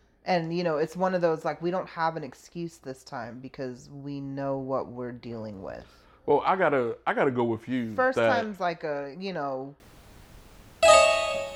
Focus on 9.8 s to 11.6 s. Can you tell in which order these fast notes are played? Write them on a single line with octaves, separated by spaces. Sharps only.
E5 G#5 D#5 A5 C#5